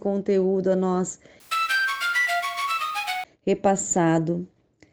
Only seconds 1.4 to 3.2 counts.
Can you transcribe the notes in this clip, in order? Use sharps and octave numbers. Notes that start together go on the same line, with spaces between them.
E6
G6
C#6
F6
B6
F5
C#6
C#6
E6
D#6
G#5
F#5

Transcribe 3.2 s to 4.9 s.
repassado.